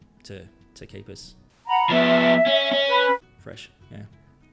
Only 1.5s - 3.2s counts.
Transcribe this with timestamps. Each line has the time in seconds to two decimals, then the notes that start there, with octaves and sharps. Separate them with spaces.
1.67 F#5 A#5 B5
1.89 F3 B3 E5
2.46 C#4
2.71 C#4
2.87 B4